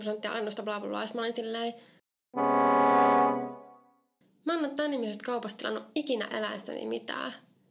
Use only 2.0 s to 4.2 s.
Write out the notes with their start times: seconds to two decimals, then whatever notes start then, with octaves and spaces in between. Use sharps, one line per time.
2.36 C3 G#3 B3 C#4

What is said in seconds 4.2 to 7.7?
Mä en ole tämän nimisestä kaupasta tilannut ikinä eläessäni mitään.